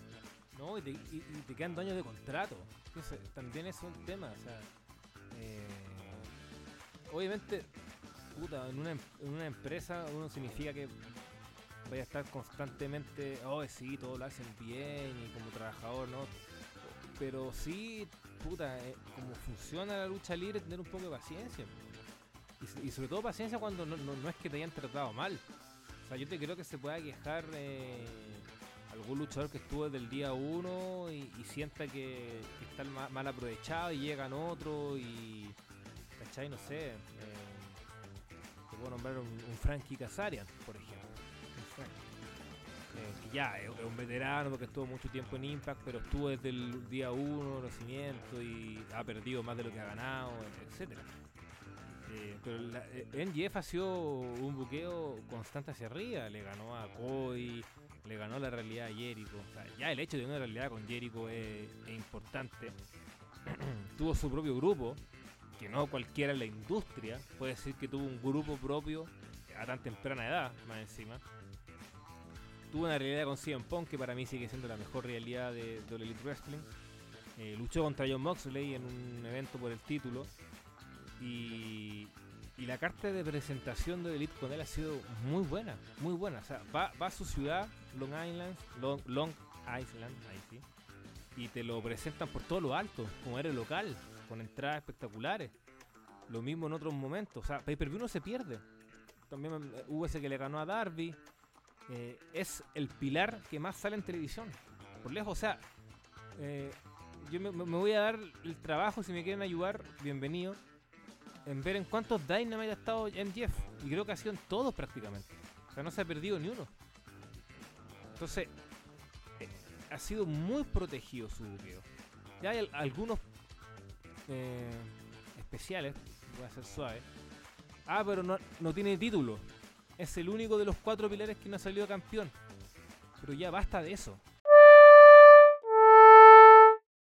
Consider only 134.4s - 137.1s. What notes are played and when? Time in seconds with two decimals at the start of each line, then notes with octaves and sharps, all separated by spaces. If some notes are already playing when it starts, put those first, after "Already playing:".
134.48 D5
135.66 A4